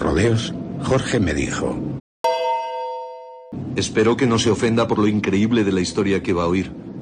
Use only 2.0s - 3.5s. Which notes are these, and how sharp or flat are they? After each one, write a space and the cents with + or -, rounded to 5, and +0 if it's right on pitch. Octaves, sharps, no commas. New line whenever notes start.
B4 +35 E5 -10 A#5 -25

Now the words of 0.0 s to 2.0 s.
rodeos, Jorge me dijo,